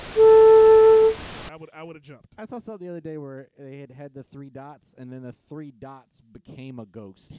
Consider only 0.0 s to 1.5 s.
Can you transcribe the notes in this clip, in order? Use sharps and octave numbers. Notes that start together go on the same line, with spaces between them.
A4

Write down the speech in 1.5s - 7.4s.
I would I would have jumped. I saw something the other day where they had had the three dots and then the three dots became a ghost.